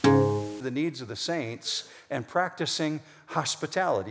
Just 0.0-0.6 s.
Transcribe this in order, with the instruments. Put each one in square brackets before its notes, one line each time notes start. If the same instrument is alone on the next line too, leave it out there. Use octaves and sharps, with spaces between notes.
[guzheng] G#2 [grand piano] C#3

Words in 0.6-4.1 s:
the needs of the saints and practicing hospitality.